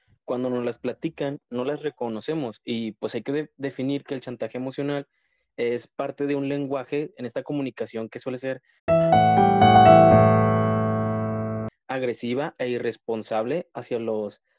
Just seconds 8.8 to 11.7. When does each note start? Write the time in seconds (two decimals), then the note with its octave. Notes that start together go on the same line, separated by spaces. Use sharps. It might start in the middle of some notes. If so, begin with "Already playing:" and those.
8.88 E3 E5
9.12 A2 F#5
9.37 G3 G5
9.61 A2 F#5
9.75 F#5
9.85 E3 E5
10.11 A2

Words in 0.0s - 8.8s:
cuando nos las platican no las reconocemos y pues hay que definir que el chantaje emocional es parte de un lenguaje en esta comunicación que suele ser